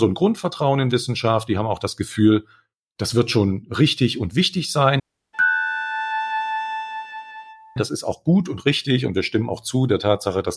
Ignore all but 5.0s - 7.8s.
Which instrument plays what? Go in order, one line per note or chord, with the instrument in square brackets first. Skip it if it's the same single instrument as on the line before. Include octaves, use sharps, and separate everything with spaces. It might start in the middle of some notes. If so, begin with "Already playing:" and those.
[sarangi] A5 [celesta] F#6 G6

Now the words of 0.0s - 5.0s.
so ein Grundvertrauen in Wissenschaft, die haben auch das Gefühl, das wird schon richtig und wichtig sein,